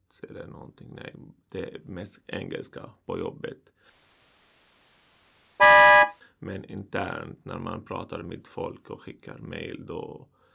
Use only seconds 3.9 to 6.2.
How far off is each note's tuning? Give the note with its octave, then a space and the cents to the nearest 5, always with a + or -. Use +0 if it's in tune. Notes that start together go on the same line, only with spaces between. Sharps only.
D5 +30 G#5 -15 B5 -10